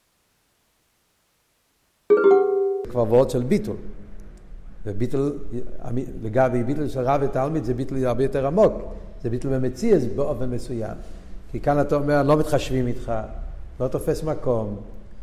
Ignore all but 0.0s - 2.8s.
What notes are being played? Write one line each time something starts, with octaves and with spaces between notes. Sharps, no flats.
G#4
B4
G4
F#5